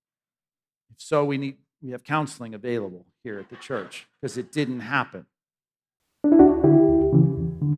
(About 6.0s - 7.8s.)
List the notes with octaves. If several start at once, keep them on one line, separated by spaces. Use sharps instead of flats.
D4
E4
D2 D4 F#4
D3 E4 G4
D2
C#3 E3
E2
D3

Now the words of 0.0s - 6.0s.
If so, we need we have counseling available here at the church because it didn't happen.